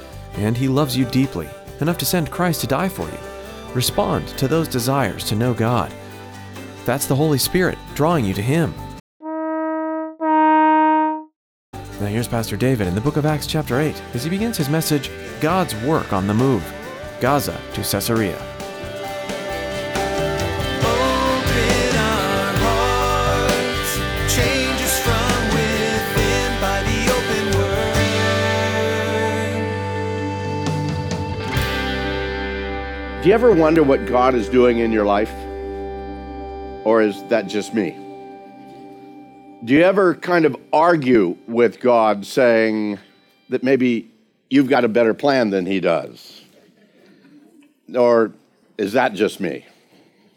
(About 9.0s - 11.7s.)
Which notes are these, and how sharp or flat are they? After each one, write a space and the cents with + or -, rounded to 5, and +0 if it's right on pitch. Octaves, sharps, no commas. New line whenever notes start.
D#4 +35
D#4 +5